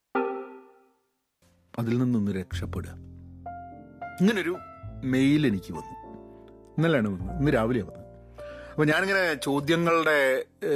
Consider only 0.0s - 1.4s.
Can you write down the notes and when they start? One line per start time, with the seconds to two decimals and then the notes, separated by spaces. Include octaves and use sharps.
0.15 C4 G4 A#4 A5 E6 D#7